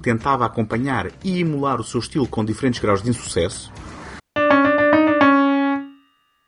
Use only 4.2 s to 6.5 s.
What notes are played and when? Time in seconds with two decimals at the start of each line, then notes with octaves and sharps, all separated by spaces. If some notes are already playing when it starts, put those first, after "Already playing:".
4.36 D4
4.50 C#4
4.65 D4
4.78 D4
4.93 D#4
5.07 D4
5.21 C#4